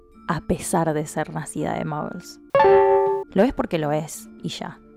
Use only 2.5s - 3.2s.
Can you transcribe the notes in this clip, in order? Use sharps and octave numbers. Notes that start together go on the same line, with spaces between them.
G4 C#5 A5